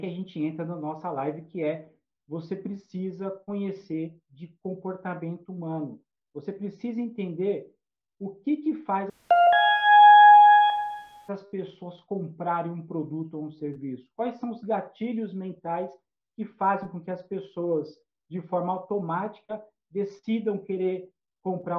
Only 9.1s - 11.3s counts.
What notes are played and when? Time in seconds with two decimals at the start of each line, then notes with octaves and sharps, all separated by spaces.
9.30 F5
9.53 G#5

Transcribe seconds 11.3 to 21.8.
as pessoas comprarem um produto ou um serviço. Quais são os gatilhos mentais que fazem com que as pessoas, de forma automática, decidam querer comprar